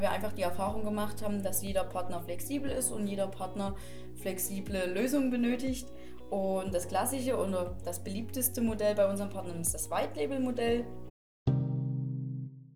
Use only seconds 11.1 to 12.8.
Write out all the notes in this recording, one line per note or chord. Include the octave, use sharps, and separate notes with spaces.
C3 D#3 G3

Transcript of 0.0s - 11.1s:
wir einfach die Erfahrung gemacht haben, dass jeder Partner flexibel ist und jeder Partner flexible Lösungen benötigt. Und das klassische oder das beliebteste Modell bei unseren Partnern ist das White Label Modell.